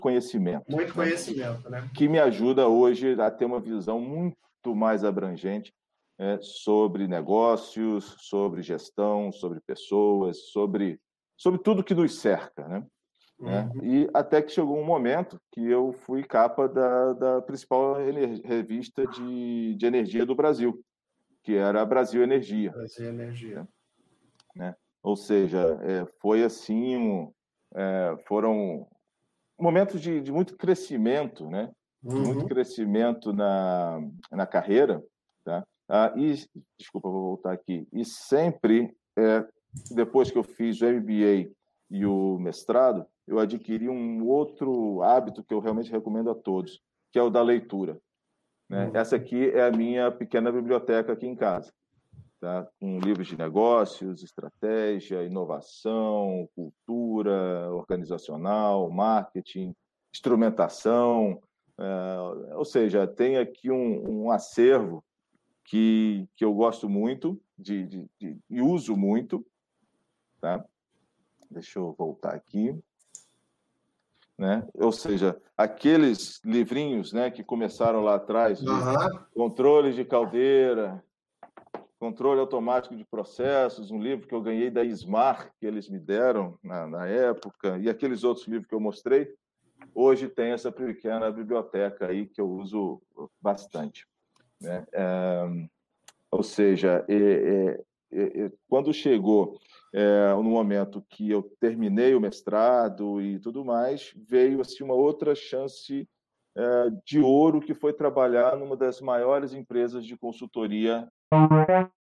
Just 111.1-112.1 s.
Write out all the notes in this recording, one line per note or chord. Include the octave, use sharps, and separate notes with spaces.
D#3
D#3
F#3